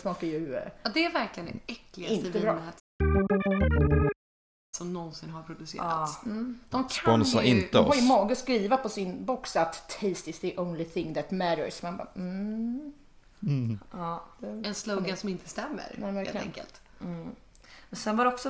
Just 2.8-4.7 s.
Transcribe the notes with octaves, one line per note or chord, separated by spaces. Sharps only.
D#2 G4
G3
G3 G#4
D5
G3
D5
D#2 C5
A#4
D3 G#4
D#2 G#4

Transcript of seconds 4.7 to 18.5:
som någonsin har producerats. De kan Sponsra ju, inte de har oss. ju mag att skriva på sin box att taste is the only thing that matters. Man bara, mm. Ja. En slogan som inte stämmer, Nej, helt verkligen. enkelt. Men sen var det också